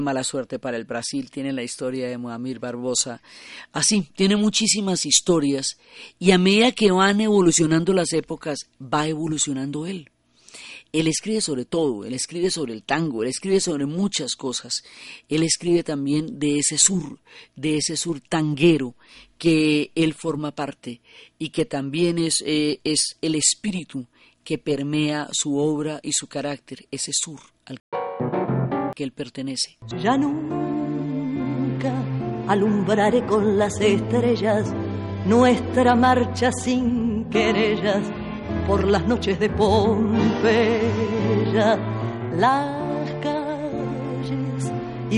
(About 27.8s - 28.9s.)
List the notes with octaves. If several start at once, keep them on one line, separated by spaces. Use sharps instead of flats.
A#4 B4 C#5 F#5 G5
B2 D#3
F#3 D4 F4 F#4 A#4
C2 F3 A3
C#4 D4 G4 D5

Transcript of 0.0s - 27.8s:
mala suerte para el Brasil. Tiene la historia de Moamir Barbosa. Así, tiene muchísimas historias y a medida que van evolucionando las épocas, va evolucionando él. Él escribe sobre todo, él escribe sobre el tango, él escribe sobre muchas cosas. Él escribe también de ese sur, de ese sur tanguero que él forma parte y que también es, eh, es el espíritu que permea su obra y su carácter, ese sur al